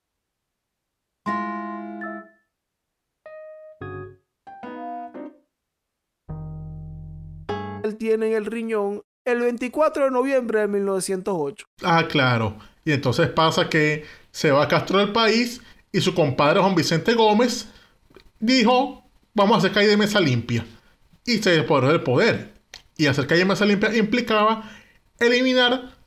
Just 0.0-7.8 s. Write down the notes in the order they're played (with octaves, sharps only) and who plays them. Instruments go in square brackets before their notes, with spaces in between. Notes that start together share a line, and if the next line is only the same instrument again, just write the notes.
[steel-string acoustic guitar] G#3 E4 F4 [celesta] C6 A#6
[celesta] E5 E6 A6
[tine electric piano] D#5
G1 G2 C#3 F#4 D#6 G#6
[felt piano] G5
B3 D#4
[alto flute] F5
[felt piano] C4 D4 D#4 [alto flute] F4
[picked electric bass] F1 D#3
[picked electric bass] G2 [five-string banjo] A3 G#4